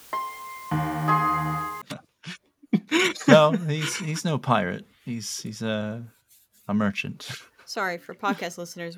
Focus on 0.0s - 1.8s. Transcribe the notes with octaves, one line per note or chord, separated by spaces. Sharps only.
C6
D#2
G#4 C6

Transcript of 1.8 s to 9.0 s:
no, he's he's no pirate. He's he's a a merchant. Sorry for podcast listeners.